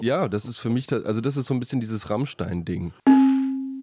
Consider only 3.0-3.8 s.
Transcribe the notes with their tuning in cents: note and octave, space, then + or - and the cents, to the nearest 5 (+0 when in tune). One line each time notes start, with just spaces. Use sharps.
C4 +30